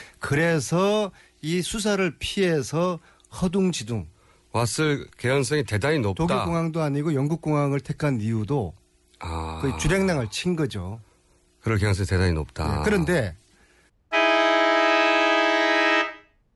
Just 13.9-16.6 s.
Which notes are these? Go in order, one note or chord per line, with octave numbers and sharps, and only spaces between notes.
D#4 E4 G#4 D#5 E5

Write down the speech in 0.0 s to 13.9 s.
그래서 이 수사를 피해서 허둥지둥 왔을 개연성이 대단히 높다. 독일 공항도 아니고 영국 공항을 택한 이유도 아. 거의 주랭랑을 친 거죠. 그럴 개연성이 대단히 높다. 네, 그런데